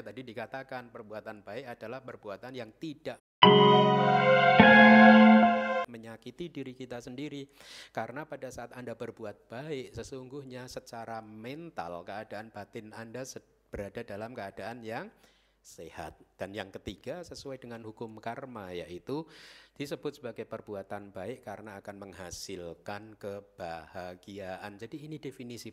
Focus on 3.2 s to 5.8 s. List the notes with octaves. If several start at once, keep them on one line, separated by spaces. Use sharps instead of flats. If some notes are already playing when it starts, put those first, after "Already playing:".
C#3 F#3 G#3 D#5 F#5 B5 C6
C5 F5 F#5
A3 G#5
C5 F5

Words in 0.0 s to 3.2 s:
tadi dikatakan perbuatan baik adalah perbuatan yang tidak